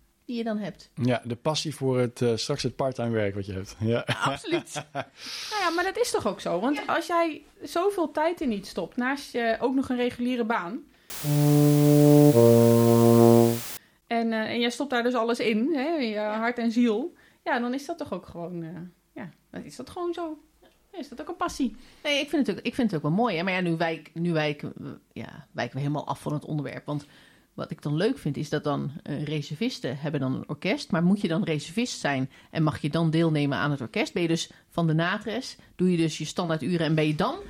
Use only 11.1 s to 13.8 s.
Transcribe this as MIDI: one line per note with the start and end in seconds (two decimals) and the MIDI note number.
11.25 12.31 50
12.33 13.53 46